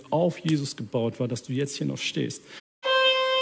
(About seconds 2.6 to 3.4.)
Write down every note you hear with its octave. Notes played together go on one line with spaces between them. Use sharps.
C5